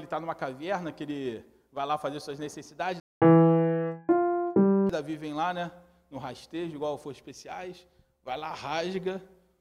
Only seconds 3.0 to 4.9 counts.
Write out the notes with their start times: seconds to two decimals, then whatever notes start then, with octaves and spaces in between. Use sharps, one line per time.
3.22 E3
4.09 F4
4.56 G3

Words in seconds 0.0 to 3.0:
ele está numa caverna, que ele vai lá fazer suas necessidades,